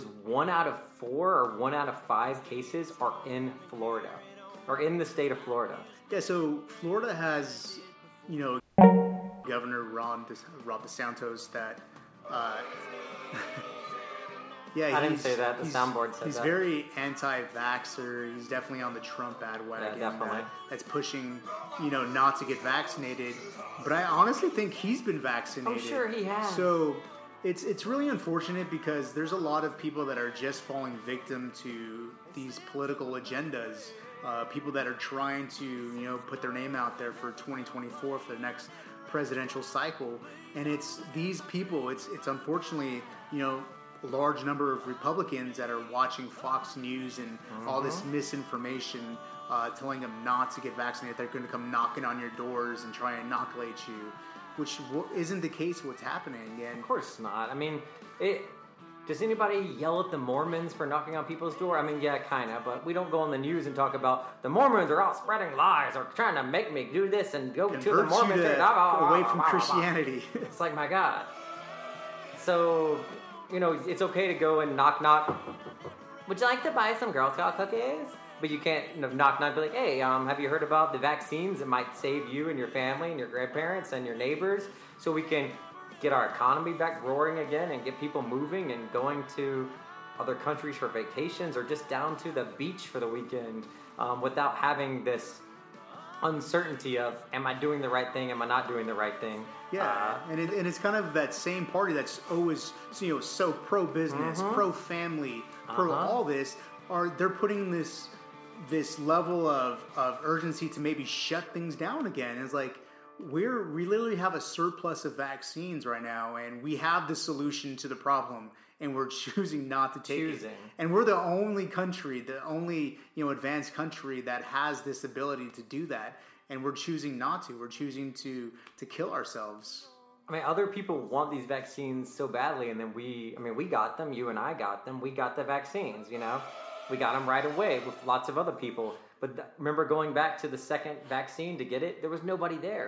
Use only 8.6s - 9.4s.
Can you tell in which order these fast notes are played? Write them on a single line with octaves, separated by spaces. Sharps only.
G3 F#3 A#4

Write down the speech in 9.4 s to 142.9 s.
Governor Ron De, Rob DeSantis that. Uh, yeah, I didn't say that, the soundboard said he's that. He's very anti-vaxxer. He's definitely on the Trump bandwagon. Yeah, definitely. that- that's pushing, you know, not to get vaccinated. But I honestly think he's been vaccinated. Oh, sure he has. So it's it's really unfortunate because there's a lot of people that are just falling victim to these political agendas. Uh, people that are trying to you know put their name out there for 2024 for the next presidential cycle, and it's these people. It's it's unfortunately you know a large number of Republicans that are watching Fox News and all this Mhm. misinformation, uh, telling them not to get vaccinated. They're going to come knocking on your doors and try and inoculate you, which w- isn't the case. What's happening? And Of course not. I mean, it. Does anybody yell at the Mormons for knocking on people's door? I mean, yeah, kind of, but we don't go on the news and talk about the Mormons are all spreading lies or trying to make me do this and go to the Mormons to- and blah, blah, blah, away from. Christianity. It's like, my God. So, you know, it's okay to go and knock, knock. Would you like to buy some Girl Scout cookies? But you can't you know, knock, knock, be like, hey, um, have you heard about the vaccines that might save you and your family and your grandparents and your neighbors so we can get our economy back roaring again and get people moving and going to other countries for vacations or just down to the beach for the weekend um, without having this uncertainty of am I doing the right thing? Am I not doing the right thing? Yeah, and, it, and it's kind of that same party that's always you know so pro business, pro family, pro Uh-huh. all this. Are they're putting this this level of, of urgency to maybe shut things down again? It's like we're we literally have a surplus of vaccines right now, and we have the solution to the problem, and we're choosing not to take Choosing. it. And we're the only country, the only you know advanced country that has this ability to do that, and we're choosing not to. We're choosing to to kill ourselves. I mean, other people want these vaccines so badly, and then we, I mean, we got them, you and I got them, we got the vaccines, you know? We got them right away with lots of other people. But th- remember going back to the second vaccine to get it, there was nobody there.